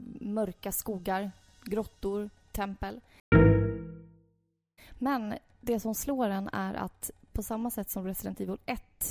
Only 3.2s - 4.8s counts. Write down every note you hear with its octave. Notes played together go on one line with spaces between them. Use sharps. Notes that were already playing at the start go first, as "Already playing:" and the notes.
A1 G#2 E3 A#4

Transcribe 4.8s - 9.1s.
Men det som slår en är att på samma sätt som Resident Evil 1